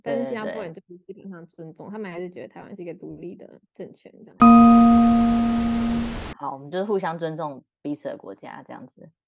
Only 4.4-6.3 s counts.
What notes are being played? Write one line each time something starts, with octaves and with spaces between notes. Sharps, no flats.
A#3 D#6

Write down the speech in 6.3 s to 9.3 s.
好，我们就是互相尊重彼此的国家这样子。